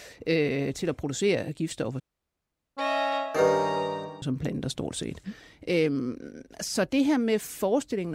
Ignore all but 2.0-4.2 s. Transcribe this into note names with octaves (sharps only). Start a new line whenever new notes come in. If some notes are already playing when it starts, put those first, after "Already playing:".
C#4 D#5 E5
G2 D#3 C#4 D#4 G4 B4 A#5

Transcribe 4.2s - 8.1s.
som planter stort set. Øhm, så det her med forestillingen